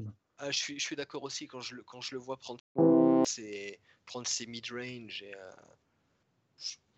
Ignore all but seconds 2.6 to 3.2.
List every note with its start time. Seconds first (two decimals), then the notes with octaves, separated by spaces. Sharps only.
2.78 C3 E3